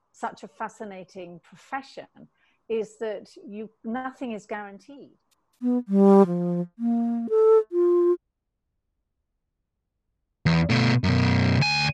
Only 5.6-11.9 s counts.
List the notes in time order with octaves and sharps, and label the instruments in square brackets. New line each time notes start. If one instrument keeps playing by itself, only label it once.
[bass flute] B3
G3
F3
A#3
A4
F4
[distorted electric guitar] E2
B2 A3
F#2 B2
D2 G#5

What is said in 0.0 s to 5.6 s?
such a fascinating profession. Is that you nothing is guaranteed